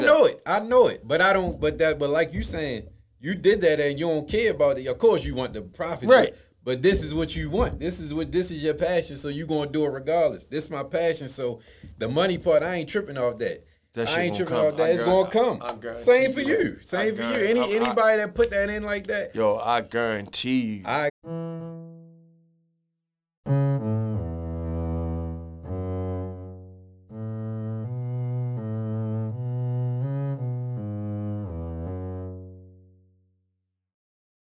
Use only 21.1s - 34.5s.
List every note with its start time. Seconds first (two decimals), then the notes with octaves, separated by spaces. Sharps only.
21.25 E3
23.46 C#3
23.82 A2
24.18 E2
25.64 F#2
27.11 A2
27.84 B2
28.57 A2
29.30 B2
30.03 C#3
30.39 B2
30.77 G#2
31.49 E2
31.86 F#2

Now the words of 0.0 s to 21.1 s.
know it. I know it. But I don't. But that. But like you saying, you did that and you don't care about it. Of course, you want the profit, Right. But, but this is what you want. This is what this is your passion. So you gonna do it regardless. This is my passion. So the money part, I ain't tripping off that. That I ain't tripping come. off that. I it's gonna come. I guarantee Same for you you. Same I for you. Any I- I- anybody that put that in like that, Yo, I guarantee you, I